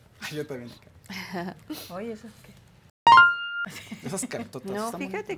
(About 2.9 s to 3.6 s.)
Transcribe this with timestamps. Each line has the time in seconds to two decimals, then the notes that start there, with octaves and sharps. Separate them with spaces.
3.07 A#5
3.12 C6
3.17 F6